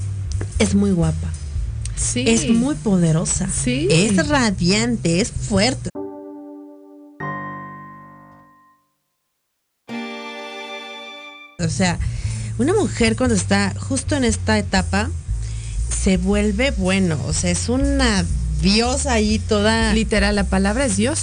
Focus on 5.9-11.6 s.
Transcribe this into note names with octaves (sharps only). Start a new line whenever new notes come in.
D4 G4
G1 C6 A#6
A#3 D4 G4 A5 D6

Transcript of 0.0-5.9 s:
es muy guapa Sí. es muy poderosa. Sí. Es radiante, es fuerte.